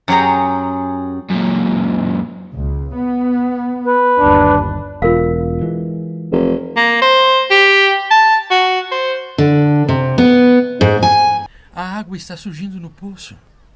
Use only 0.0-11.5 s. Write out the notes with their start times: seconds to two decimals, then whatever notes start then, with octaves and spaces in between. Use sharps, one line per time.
0.08 F#2 F#3 G4 G#4 A#5
1.30 F#2 A#2
2.55 C#2
2.95 B3
3.85 B4
4.19 G1 D#2 D4
5.02 E1 F4 A#4 F5
5.61 E3 G#3
6.32 F1
6.77 A#3
7.02 C5
7.51 G4
8.11 A5
8.51 F#4
8.92 C5
9.38 D3
9.89 C3
10.18 B3
10.81 G#2
11.03 G#5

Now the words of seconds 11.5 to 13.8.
A água está surgindo no poço.